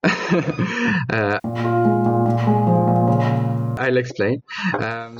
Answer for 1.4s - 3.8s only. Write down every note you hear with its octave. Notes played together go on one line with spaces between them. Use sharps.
A#2
F4
G#3
A#2
A#2
G#3
F3
A#2
C#3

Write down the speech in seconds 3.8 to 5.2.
I'll explain. Um,